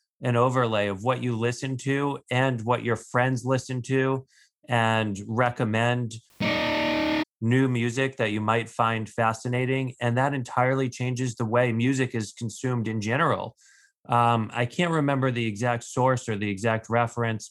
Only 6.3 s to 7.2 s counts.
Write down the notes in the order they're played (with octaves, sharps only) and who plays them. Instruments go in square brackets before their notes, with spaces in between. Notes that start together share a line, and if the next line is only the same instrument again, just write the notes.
[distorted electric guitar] D#4 D5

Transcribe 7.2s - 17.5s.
new music that you might find fascinating. And that entirely changes the way music is consumed in general. Um, I can't remember the exact source or the exact reference.